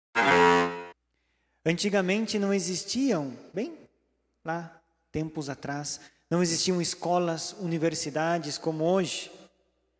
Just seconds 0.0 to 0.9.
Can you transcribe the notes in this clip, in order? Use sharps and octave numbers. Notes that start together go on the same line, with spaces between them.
A#2
G2
C#3
F2